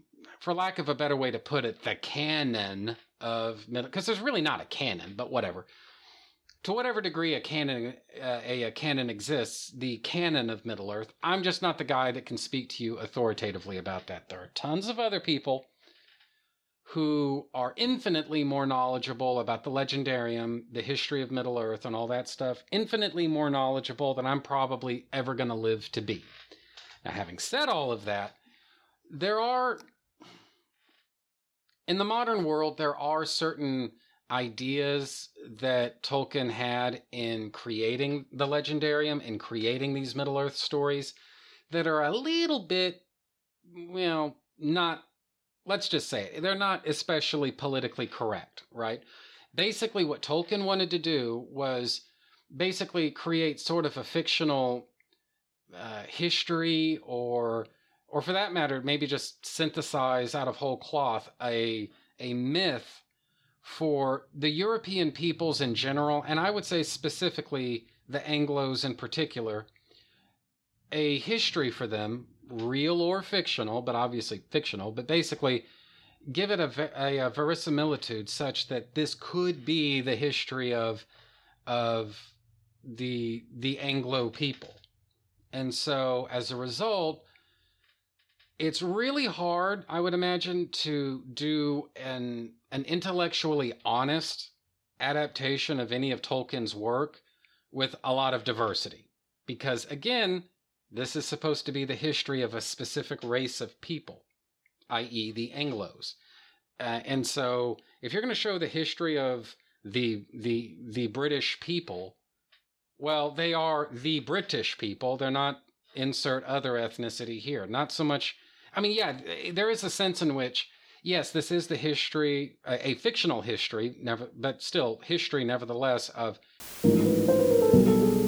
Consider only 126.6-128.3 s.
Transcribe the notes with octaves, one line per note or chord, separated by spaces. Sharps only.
A1 G#2 F3 A#4
B4
C5
B4
A#4
A4
B1 B2 G3 A#4
A4
G#4